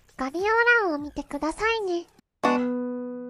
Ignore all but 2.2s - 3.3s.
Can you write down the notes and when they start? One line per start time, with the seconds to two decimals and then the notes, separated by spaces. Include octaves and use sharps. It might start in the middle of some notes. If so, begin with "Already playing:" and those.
2.43 G#3 B3 D4 F#4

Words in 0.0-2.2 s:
概要欄を見てくださいね。